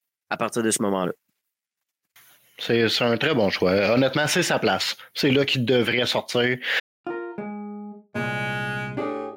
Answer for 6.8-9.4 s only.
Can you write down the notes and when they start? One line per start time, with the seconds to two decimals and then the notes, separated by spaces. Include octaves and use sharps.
7.07 F4 A#4
7.38 G#3
8.15 C2 A#2 G#3
8.97 A2 D4 G4 G#4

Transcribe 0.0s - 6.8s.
à partir de ce moment-là. C'est un très bon choix. Honnêtement, c'est sa place. C'est là qu'il devrait sortir.